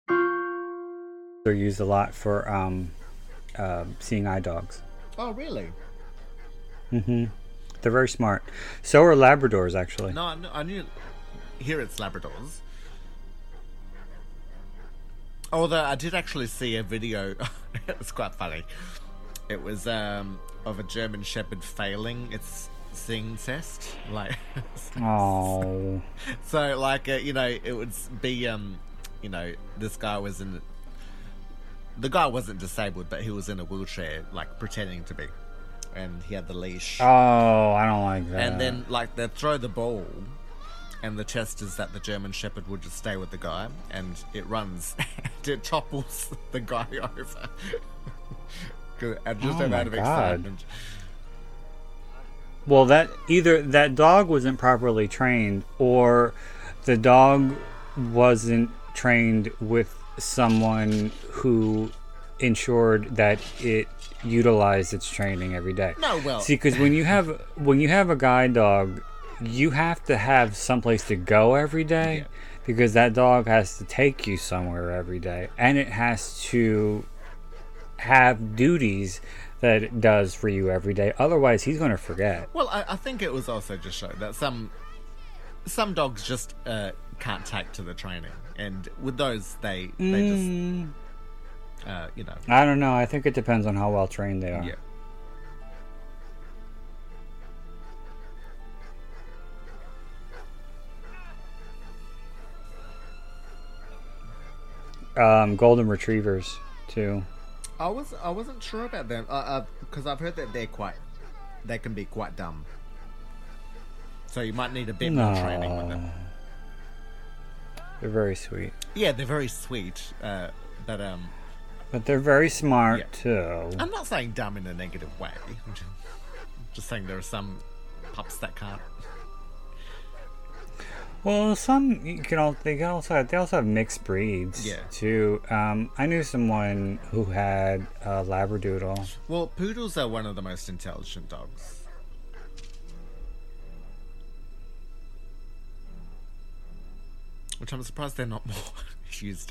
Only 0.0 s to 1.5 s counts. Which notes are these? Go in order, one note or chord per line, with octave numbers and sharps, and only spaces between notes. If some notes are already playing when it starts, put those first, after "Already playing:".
F4 C#6 F6 G6 C7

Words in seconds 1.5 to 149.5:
are used a lot for um, uh, seeing eye dogs. oh, really? They're very smart. So are Labradors, actually. No, I I knew. Here it's Labradors. Although I did actually see a video. it was quite funny. It was um, of a German Shepherd failing its sing test. Like, Oh. so like uh, you know, it would be um, you know, this guy was in. The guy wasn't disabled, but he was in a wheelchair, like pretending to be, and he had the leash. Oh, I don't like that. And then, like, they throw the ball, and the test is that the German Shepherd would just stay with the guy, and it runs, and it topples the guy over. and just Oh out of excitement. Well, that either that dog wasn't properly trained, or the dog wasn't trained with someone who ensured that it utilized its training every day. No, well, See, because when you have when you have a guide dog, you have to have someplace to go every day Yeah. because that dog has to take you somewhere every day, and it has to have duties that it does for you every day. Otherwise, he's going to forget. well, I, I think it was also just shown that some some dogs just uh, can't take to the training, and with those, they they just Mm, uh, you know I don't know. I think it depends on how well trained they are. yeah. Um, golden retrievers too. I was I wasn't sure about them because uh, because I've heard that they're quite they can be quite dumb. So you might need a bit more training with them. They're very sweet. Yeah, they're very sweet, uh, but um, But they're very smart Yeah. too. I'm not saying dumb in a negative way. I'm just, just saying there are some pups that can't. Well, some you can all they can also have, they also have mixed breeds Yeah. too. Um, I knew someone who had a labradoodle. Well, poodles are one of the most intelligent dogs. Which I'm surprised they're not more used